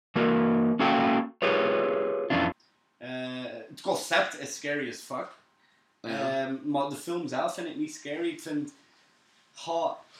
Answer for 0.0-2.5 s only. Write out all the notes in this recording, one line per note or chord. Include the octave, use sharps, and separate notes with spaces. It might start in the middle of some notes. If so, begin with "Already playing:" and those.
E3 A#3 F#4 A#4
A#3 C#4 F#4 A4 F5 G5
F4 G4 G#4 B4 C#5
F2 E3 C#4 D4 F4